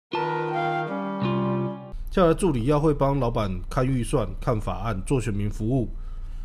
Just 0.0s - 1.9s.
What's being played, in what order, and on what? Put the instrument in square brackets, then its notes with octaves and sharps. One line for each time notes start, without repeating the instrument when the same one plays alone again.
[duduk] D#3 [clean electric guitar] F4 A5 [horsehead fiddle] A#4 B4
[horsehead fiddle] F5 G5
[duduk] G3 [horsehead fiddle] C#4
[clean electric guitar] C2 F4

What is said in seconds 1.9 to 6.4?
现在助理要会帮老板看预算、看法案、做选民服务，